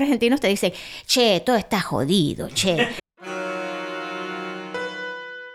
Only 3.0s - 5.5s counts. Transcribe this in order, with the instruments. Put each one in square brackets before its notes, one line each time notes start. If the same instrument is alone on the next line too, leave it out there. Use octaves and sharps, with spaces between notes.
[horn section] D#3 F3 F#3 [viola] F4
[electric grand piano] B4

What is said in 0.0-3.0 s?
argentinos te dicen, che, todo está jodido, che.